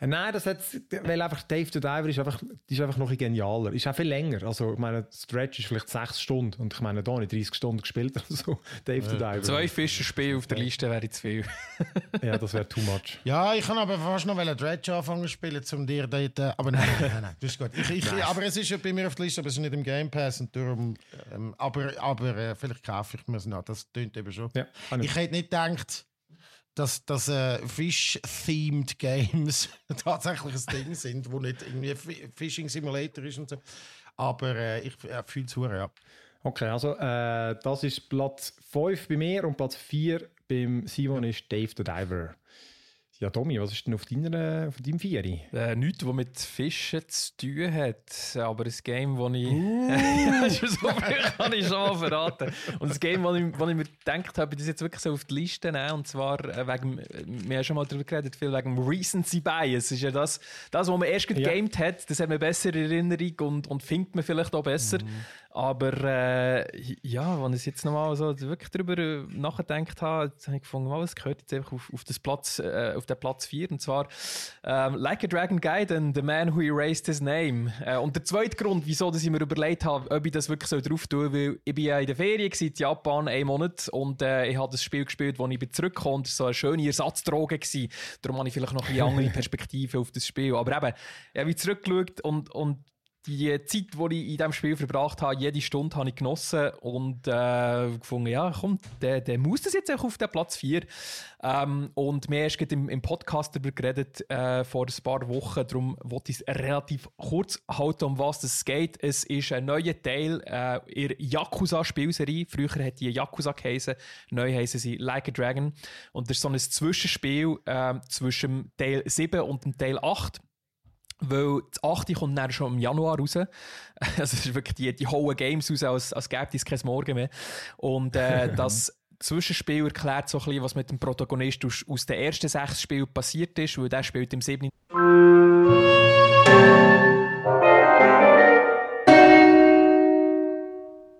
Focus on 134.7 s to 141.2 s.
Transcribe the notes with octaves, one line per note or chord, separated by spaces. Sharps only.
F3 C6 E6 G6
A#2 C#5
C3 E3 G3 A#3 A5
G#2 C3
D4 F4 A4 C5 D#5
C4 D#4 F#4 C5
C3 G#3 C4
F#2 A#3 C#4 D4 D5
B3 A#4
D#4 F#4